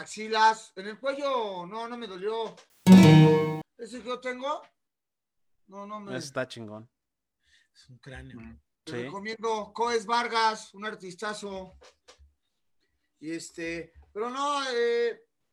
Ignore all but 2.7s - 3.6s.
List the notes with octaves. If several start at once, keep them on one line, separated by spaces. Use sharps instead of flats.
F#3
B3
E4
D#3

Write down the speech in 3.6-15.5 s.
Ese que yo tengo, no, no me. Está chingón. Es un cráneo. Te Sí. recomiendo Coes Vargas, un artistazo. Y este, pero no, eh,